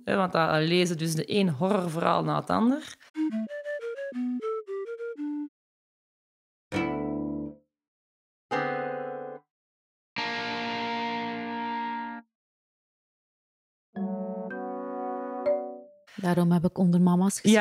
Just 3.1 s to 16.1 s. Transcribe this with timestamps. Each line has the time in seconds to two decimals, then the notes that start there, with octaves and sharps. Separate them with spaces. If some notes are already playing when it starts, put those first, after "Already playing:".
3.16 D#4
3.31 A3
3.48 D5
3.64 D5
3.81 A#4
3.96 C#5
4.13 B3
4.41 A4
4.67 G4
4.86 A#4
4.98 A#4
5.17 D4
6.72 D2 B3 E4
8.51 D3 B3 C4 G#4
10.18 A#3 D4
13.96 F#3 G3 A3
14.51 B3 C#4 F#4 G6
15.46 D5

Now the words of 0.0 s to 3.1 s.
Hè, want dan lezen dus de een horrorverhaal na het ander.